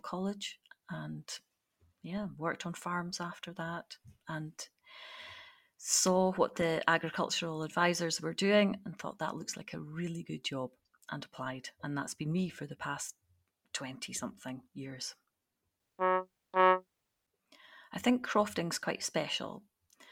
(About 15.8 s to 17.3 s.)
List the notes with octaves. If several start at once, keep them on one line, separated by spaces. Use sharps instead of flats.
F#3
F#3